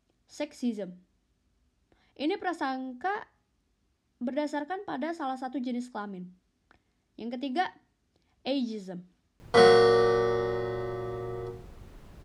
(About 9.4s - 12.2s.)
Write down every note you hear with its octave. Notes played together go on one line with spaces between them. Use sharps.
A#2 F#3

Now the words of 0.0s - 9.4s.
seksisme. Ini prasangka berdasarkan pada salah satu jenis kelamin. Yang ketiga, ageism.